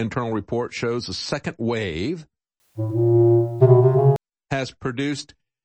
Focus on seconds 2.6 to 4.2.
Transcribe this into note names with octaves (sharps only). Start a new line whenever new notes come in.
A2
A#2
C3
B2
C3
C#3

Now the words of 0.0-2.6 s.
Internal report shows the second wave